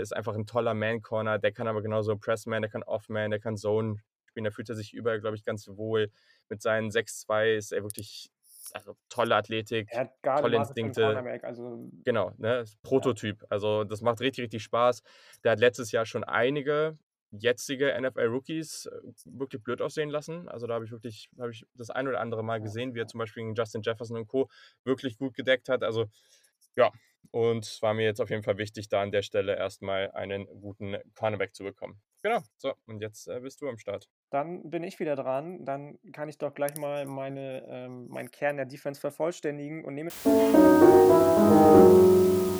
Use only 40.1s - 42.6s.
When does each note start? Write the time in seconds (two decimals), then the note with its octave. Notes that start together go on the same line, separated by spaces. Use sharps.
40.25 A3 C#4
40.54 F#3 D#4
40.81 D#3 F#4
41.09 E3 E4
41.37 G#3
41.51 D#3
41.65 G#3
41.73 F#3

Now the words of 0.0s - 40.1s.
ist einfach ein toller Man-Corner. Der kann aber genauso Pressman, der kann Off-Man, der kann Zone spielen. Da fühlt er sich überall, glaube ich, ganz wohl. Mit seinen 6'2 ist er wirklich also, tolle Athletik. Er hat gerade Tolle Instinkte. Cornerback. Also Genau, ne? ist Prototyp. Also das macht richtig, richtig Spaß. Der hat letztes Jahr schon einige jetzige NFL-Rookies äh, wirklich blöd aussehen lassen. Also da habe ich wirklich, habe ich das ein oder andere Mal Ja, gesehen, wie er ja. zum Beispiel gegen Justin Jefferson und Co. wirklich gut gedeckt hat. Also ja, und es war mir jetzt auf jeden Fall wichtig, da an der Stelle erstmal einen guten Cornerback zu bekommen. Genau, so, und jetzt äh, bist du am Start. Dann bin ich wieder dran. Dann kann ich doch gleich mal meine, ähm, meinen Kern der Defense vervollständigen und nehme